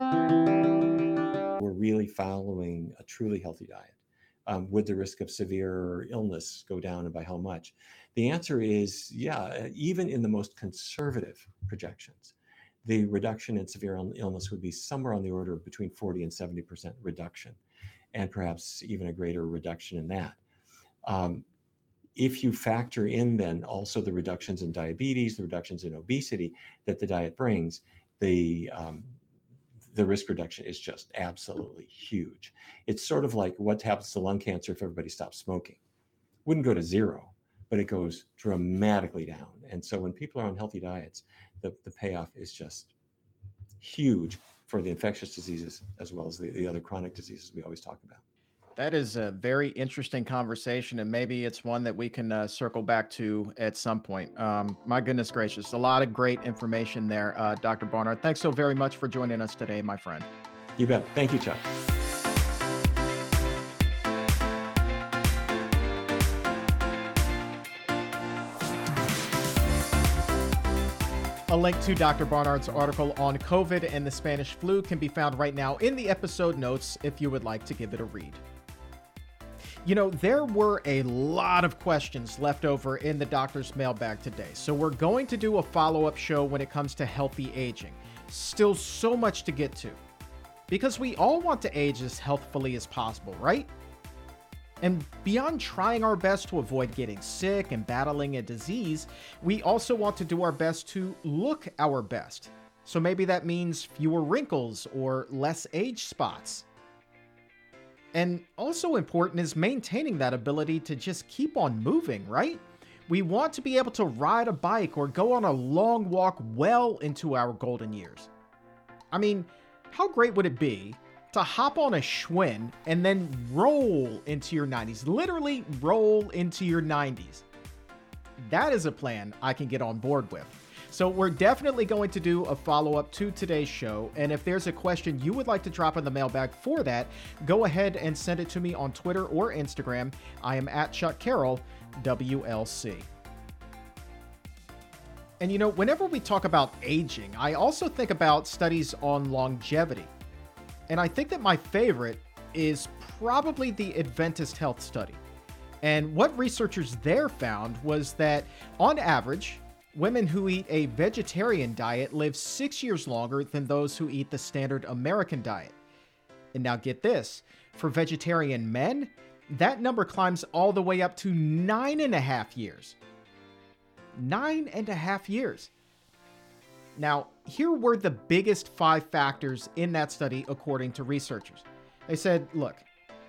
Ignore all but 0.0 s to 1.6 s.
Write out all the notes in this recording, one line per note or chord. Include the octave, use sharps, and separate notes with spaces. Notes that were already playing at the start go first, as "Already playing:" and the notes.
Already playing: C4
E3
E3
G3
G3
G3
G3
D4
G3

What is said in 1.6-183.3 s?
were really following a truly healthy diet um, would the risk of severe illness go down and by how much? The answer is yeah, even in the most conservative projections, the reduction in severe illness would be somewhere on the order of between 40 and 70% reduction, and perhaps even a greater reduction in that. Um, if you factor in then also the reductions in diabetes, the reductions in obesity that the diet brings, the um, the risk reduction is just absolutely huge. It's sort of like what happens to lung cancer if everybody stops smoking. Wouldn't go to zero, but it goes dramatically down. And so when people are on healthy diets, the, the payoff is just huge for the infectious diseases as well as the, the other chronic diseases we always talk about. That is a very interesting conversation, and maybe it's one that we can uh, circle back to at some point. Um, my goodness gracious, a lot of great information there, uh, Dr. Barnard. Thanks so very much for joining us today, my friend. You bet. Thank you, Chuck. A link to Dr. Barnard's article on COVID and the Spanish flu can be found right now in the episode notes if you would like to give it a read. You know, there were a lot of questions left over in the doctor's mailbag today, so we're going to do a follow up show when it comes to healthy aging. Still so much to get to. Because we all want to age as healthfully as possible, right? And beyond trying our best to avoid getting sick and battling a disease, we also want to do our best to look our best. So maybe that means fewer wrinkles or less age spots. And also important is maintaining that ability to just keep on moving, right? We want to be able to ride a bike or go on a long walk well into our golden years. I mean, how great would it be to hop on a Schwinn and then roll into your 90s? Literally roll into your 90s. That is a plan I can get on board with. So, we're definitely going to do a follow up to today's show. And if there's a question you would like to drop in the mailbag for that, go ahead and send it to me on Twitter or Instagram. I am at Chuck Carroll, WLC. And you know, whenever we talk about aging, I also think about studies on longevity. And I think that my favorite is probably the Adventist Health Study. And what researchers there found was that, on average, women who eat a vegetarian diet live six years longer than those who eat the standard American diet. And now get this for vegetarian men, that number climbs all the way up to nine and a half years. Nine and a half years. Now, here were the biggest five factors in that study, according to researchers. They said, look,